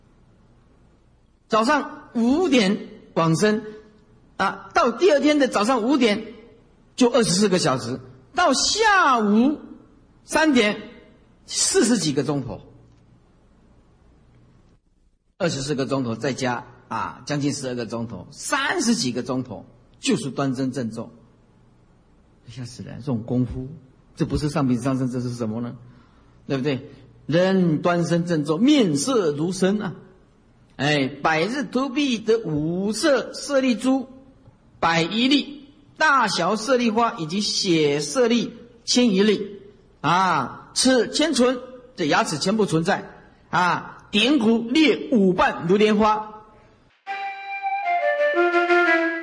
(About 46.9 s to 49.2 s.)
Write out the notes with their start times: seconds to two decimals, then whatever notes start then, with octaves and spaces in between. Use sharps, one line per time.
47.08 G5
47.84 F5
48.01 D5
48.18 D5
48.35 F4
48.52 F4
48.68 F4
48.85 E4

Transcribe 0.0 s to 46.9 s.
早上五点。往生啊，到第二天的早上五点就二十四个小时，到下午三点四十几个钟头，二十四个钟头再加啊，将近十二个钟头，三十几个钟头就是端正正重。吓死人！这种功夫，这不是上品上身，这是什么呢？对不对？人端身正坐，面色如生啊。哎，百日投币的五色舍利珠，百一粒；大小舍利花以及血舍利千一粒。啊，齿千存，这牙齿全部存在。啊，点骨裂五瓣如莲花。